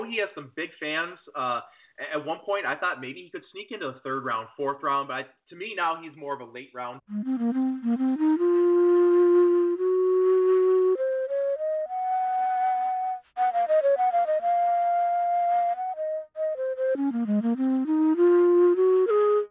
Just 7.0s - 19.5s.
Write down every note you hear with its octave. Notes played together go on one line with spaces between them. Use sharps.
G#3
C4
A#3
C4
A#3
C4
D#4
F4
F#4
C5
C#5
D#5
F#5
F#5
F5
D#5
C#5
F#5
F5
D#5
F5
F#5
D#5
D#5
C5
C5
C#4
A#3
G#3
A#3
C4
D#4
F4
F#4
A#4
G#4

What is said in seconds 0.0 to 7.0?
he has some big fans. Uh, at one point, I thought maybe he could sneak into the third round, fourth round, but I, to me now he's more of a late round